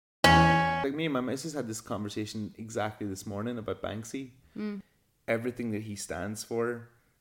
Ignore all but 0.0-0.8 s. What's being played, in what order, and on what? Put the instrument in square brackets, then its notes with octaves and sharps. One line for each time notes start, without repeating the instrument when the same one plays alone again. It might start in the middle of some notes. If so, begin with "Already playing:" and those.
[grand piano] E2 [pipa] C#4